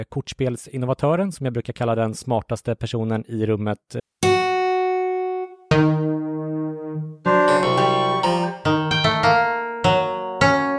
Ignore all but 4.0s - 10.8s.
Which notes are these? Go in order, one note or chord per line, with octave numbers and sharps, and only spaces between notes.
F#4
D#3
F#3 D4 C5
C#3
C2 C#6
G3
F3 A#5
D#3
G5
A3
A#3
F#3
C#4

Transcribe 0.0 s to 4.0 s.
kortspelsinnovatören som jag brukar kalla den smartaste personen i rummet,